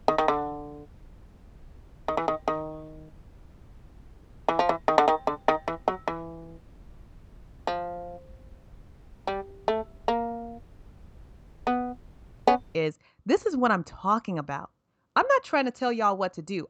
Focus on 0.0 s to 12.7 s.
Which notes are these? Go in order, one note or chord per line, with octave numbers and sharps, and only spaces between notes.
D#3
D#3
D3
D#3
E3
D#3
D#3
E3
F3
E3
D#3
D3
D#3
D3
D#3
E3
F#3
E3
F3
G3
A3
A#3
B3
B3 C#4